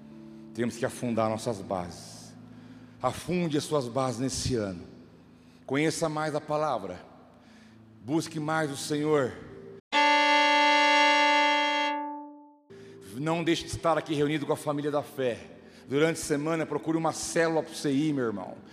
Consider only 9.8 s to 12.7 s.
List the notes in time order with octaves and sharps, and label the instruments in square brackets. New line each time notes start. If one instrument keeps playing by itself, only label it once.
[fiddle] D4 C#5